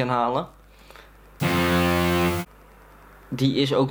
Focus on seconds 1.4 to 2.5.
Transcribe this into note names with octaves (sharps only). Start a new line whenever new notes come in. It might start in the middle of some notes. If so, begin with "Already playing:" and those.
F2 F3